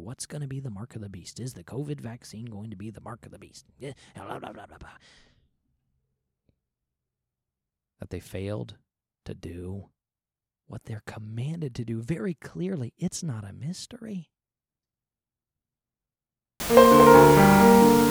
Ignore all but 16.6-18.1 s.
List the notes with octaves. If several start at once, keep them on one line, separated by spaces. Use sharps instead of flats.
A#3
C5
D3
C5
A#4
D2
G3
A#3
D3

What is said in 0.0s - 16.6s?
What's going to be the mark of the beast? Is the COVID vaccine going to be the mark of the beast? Eh, blah, blah, blah, that they failed to do what they're commanded to do very clearly. It's not a mystery.